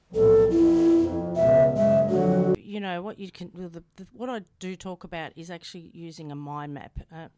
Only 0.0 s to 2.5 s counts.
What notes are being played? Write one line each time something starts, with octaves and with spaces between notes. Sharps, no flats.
B1 F2 A2 A4
F2 B2 E4
F2
C#2 B2 E5
F#1 G#3 E5
F2 D3 F#3 F#4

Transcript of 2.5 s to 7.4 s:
you know what you can, well, the, the, what I do talk about is actually using a mind map. Uh,